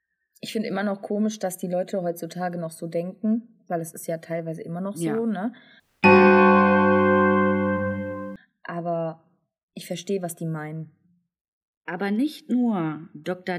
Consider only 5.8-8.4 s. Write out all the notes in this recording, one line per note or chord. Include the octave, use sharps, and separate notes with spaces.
G2 F#4 C5 A5 D#7